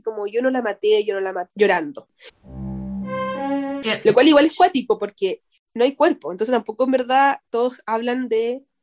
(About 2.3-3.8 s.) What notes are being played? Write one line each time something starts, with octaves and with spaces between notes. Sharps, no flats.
C2
C5
C#4